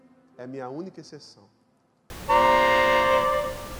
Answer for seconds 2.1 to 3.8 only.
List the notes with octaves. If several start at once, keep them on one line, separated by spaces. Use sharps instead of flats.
C5 D5 A#5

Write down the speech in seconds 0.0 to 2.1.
é minha única exceção.